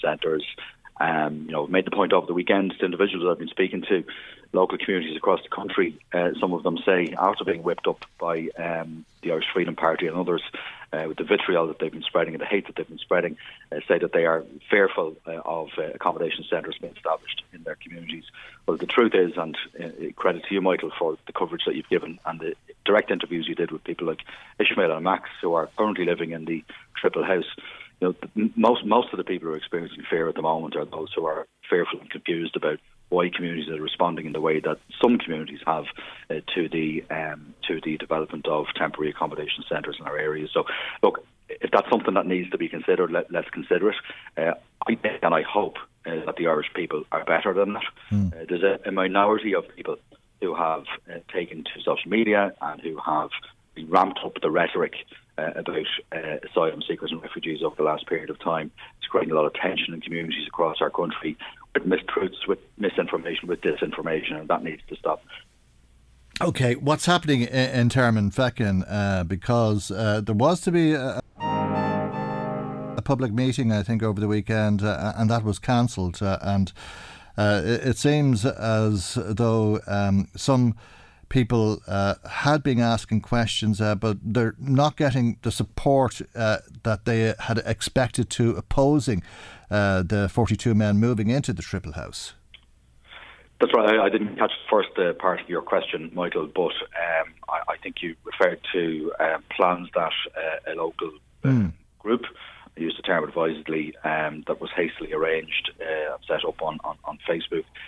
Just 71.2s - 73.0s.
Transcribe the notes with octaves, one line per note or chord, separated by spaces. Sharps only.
G2 D#3 G#3 C4 A#5
A5
C3 D#3 G#3 C4 A5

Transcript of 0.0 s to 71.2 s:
centres. Um, you know, made the point over the weekend to individuals I've been speaking to, local communities across the country. Uh, some of them say after being whipped up by um, the Irish Freedom Party and others, uh, with the vitriol that they've been spreading and the hate that they've been spreading, uh, say that they are fearful uh, of uh, accommodation centres being established in their communities. Well, the truth is, and uh, credit to you, Michael, for the coverage that you've given and the direct interviews you did with people like Ishmael and Max, who are currently living in the triple house. You know, most most of the people who are experiencing fear at the moment are those who are fearful and confused about why communities are responding in the way that some communities have uh, to the um, to the development of temporary accommodation centres in our areas. So, look, if that's something that needs to be considered, let, us consider it. Uh, I think and I hope uh, that the Irish people are better than that. Mm. there's a, a, minority of people who have uh, taken to social media and who have ramped up the rhetoric uh, about uh, asylum seekers and refugees over the last period of time. It's creating a lot of tension in communities across our country with mistruths, with misinformation, with disinformation, and that needs to stop. Okay, what's happening in, in Termonfeckin? Uh, because uh, there was to be a,